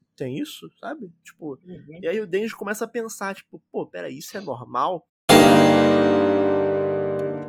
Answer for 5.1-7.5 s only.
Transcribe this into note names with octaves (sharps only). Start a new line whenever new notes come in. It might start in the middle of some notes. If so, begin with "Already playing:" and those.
G2 D3 A#3 D#4 G4 F5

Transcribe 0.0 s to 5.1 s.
tem isso, sabe? Tipo, uhum. e aí o Denji começa a pensar, tipo, pô, peraí, isso é normal?